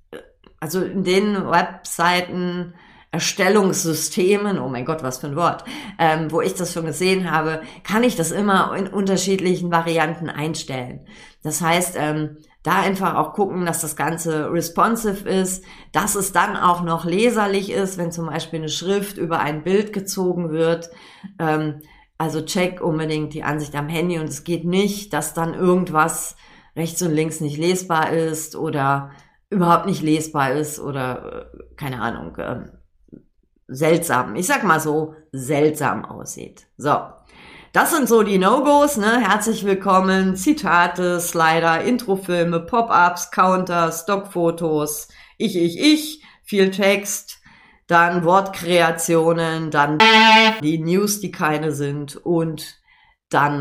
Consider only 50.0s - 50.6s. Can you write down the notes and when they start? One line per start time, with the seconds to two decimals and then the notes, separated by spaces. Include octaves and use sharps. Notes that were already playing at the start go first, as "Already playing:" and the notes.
Already playing: A3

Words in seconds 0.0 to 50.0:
äh, also in den Webseiten, Erstellungssystemen, oh mein Gott, was für ein Wort, ähm, wo ich das schon gesehen habe, kann ich das immer in unterschiedlichen Varianten einstellen. Das heißt, ähm, da einfach auch gucken, dass das Ganze responsive ist, dass es dann auch noch leserlich ist, wenn zum Beispiel eine Schrift über ein Bild gezogen wird. Ähm, also check unbedingt die Ansicht am Handy und es geht nicht, dass dann irgendwas rechts und links nicht lesbar ist oder überhaupt nicht lesbar ist oder äh, keine Ahnung, äh, seltsam, ich sag mal so, seltsam aussieht. So. Das sind so die No-Gos, ne? Herzlich willkommen. Zitate, Slider, Introfilme, Pop-ups, Counter, Stockfotos, ich, ich, ich, viel Text, dann Wortkreationen, dann